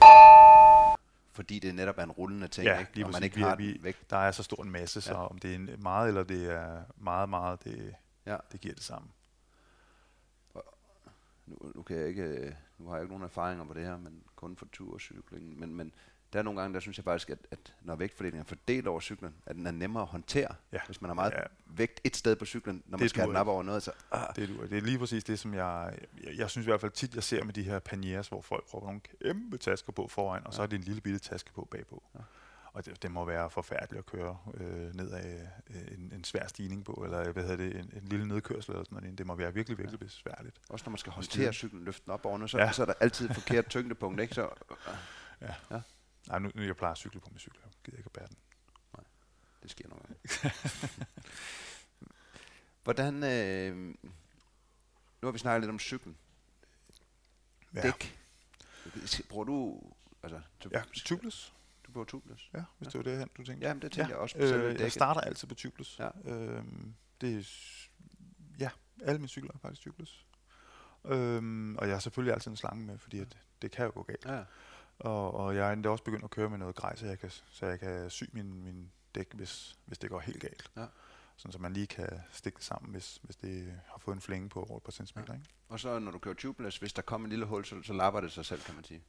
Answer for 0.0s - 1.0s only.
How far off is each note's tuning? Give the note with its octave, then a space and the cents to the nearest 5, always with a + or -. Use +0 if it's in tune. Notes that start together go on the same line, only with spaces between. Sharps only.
D#5 +0 A5 +0